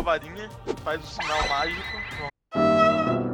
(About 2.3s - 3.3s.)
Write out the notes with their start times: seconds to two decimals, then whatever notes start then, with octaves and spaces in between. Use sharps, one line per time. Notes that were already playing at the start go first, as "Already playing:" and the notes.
2.54 G#1 F#2 D#3 G3 A#3 E5
3.06 B1 B2 G3 C4 F4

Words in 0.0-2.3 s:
a varinha, faz o sinal mágico. Vamos